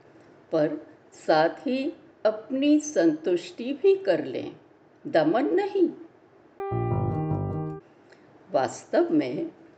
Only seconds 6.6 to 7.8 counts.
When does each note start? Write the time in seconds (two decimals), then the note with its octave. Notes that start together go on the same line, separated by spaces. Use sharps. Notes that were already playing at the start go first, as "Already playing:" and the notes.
Already playing: G4
6.71 A#1
6.91 G1
7.11 D#3
7.30 G1
7.50 D#3